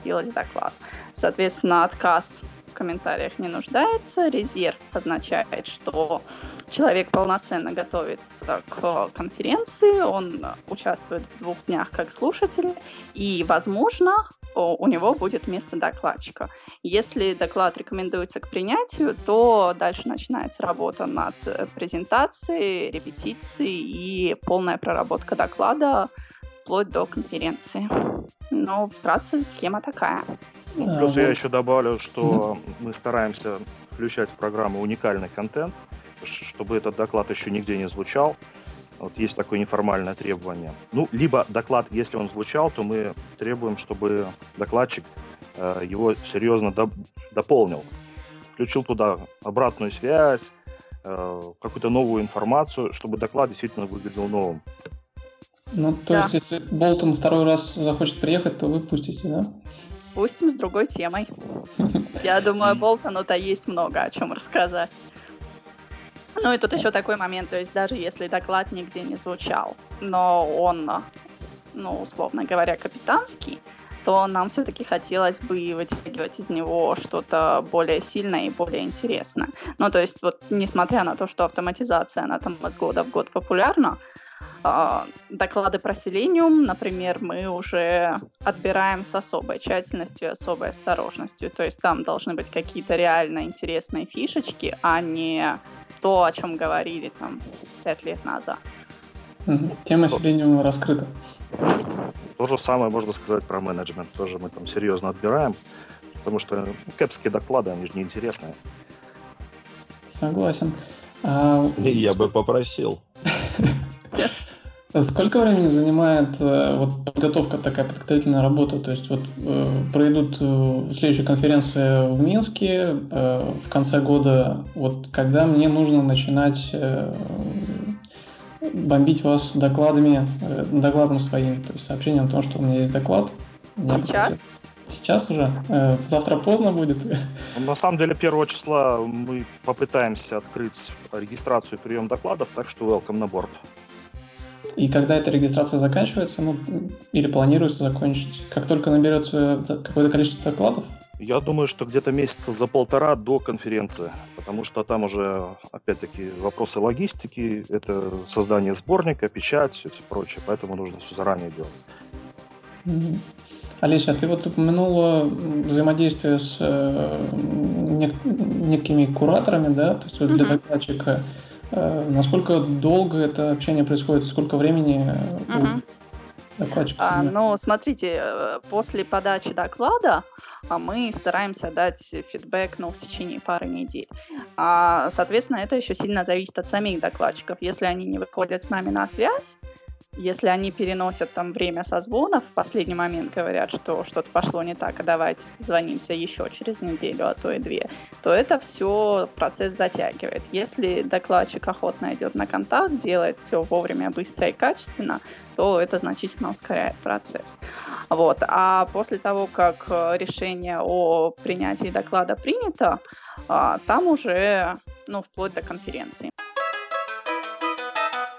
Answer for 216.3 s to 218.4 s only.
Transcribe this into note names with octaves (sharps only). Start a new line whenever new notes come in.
G#4
C#5 E5
G#4
C#5 E5
A3
E4 B4 D#5
A3
E4 B4 D#5
B3
D#4 A4 E5
B3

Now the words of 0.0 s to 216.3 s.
делать с докладом. Соответственно, отказ в комментариях не нуждается. Резерв означает, что человек полноценно готовится к конференции, он участвует в двух днях как слушатель, и, возможно, у него будет место докладчика. Если доклад рекомендуется к принятию, то дальше начинается работа над презентацией, репетицией и полная проработка доклада вплоть до конференции. Но вкратце схема такая. Ну, плюс а, я вот. еще добавлю, что мы стараемся включать в программу уникальный контент, чтобы этот доклад еще нигде не звучал. Вот есть такое неформальное требование. Ну, либо доклад, если он звучал, то мы требуем, чтобы докладчик э, его серьезно доп- дополнил. Включил туда обратную связь, э, какую-то новую информацию, чтобы доклад действительно выглядел новым. Ну, то да. есть, если Болтон второй раз захочет приехать, то вы пустите, да? Пустим с другой темой. Я думаю, Болтону-то есть много о чем рассказать. Ну и тут еще такой момент, то есть даже если доклад нигде не звучал, но он, ну, условно говоря, капитанский, то нам все-таки хотелось бы вытягивать из него что-то более сильное и более интересное. Ну, то есть вот несмотря на то, что автоматизация, она там из года в год популярна, доклады про Selenium, например, мы уже отбираем с особой тщательностью и особой осторожностью. То есть там должны быть какие-то реально интересные фишечки, а не то, о чем говорили там пять лет назад. Тема Selenium раскрыта. То же самое можно сказать про менеджмент. Тоже мы там серьезно отбираем, потому что кэпские доклады, они же неинтересные. Согласен. А... Я бы попросил. Сколько времени занимает э, вот подготовка такая подготовительная работа? То есть вот э, пройдут э, следующая конференция в Минске э, в конце года. Вот когда мне нужно начинать э, бомбить вас докладами, э, докладом своим, то есть сообщением о том, что у меня есть доклад. Сейчас? Сейчас уже? Э, завтра поздно будет? На самом деле, первого числа мы попытаемся открыть регистрацию и прием докладов, так что welcome на борт. И когда эта регистрация заканчивается, ну, или планируется закончить, как только наберется какое-то количество докладов? Я думаю, что где-то месяца за полтора до конференции, потому что там уже, опять-таки, вопросы логистики, это создание сборника, печать, все это прочее, поэтому нужно все заранее делать. Mm-hmm. Олеся, ты вот упомянула взаимодействие с э, нек- некими кураторами, да, то есть вот для докладчика. Э, насколько долго это общение происходит? Сколько времени угу. А, ну, смотрите, э, после подачи доклада а мы стараемся дать фидбэк ну, в течение пары недель. А, соответственно, это еще сильно зависит от самих докладчиков. Если они не выходят с нами на связь, если они переносят там время созвонов, в последний момент говорят, что что-то пошло не так, а давайте созвонимся еще через неделю, а то и две, то это все процесс затягивает. Если докладчик охотно идет на контакт, делает все вовремя, быстро и качественно, то это значительно ускоряет процесс. Вот. А после того, как решение о принятии доклада принято, а, там уже ну, вплоть до конференции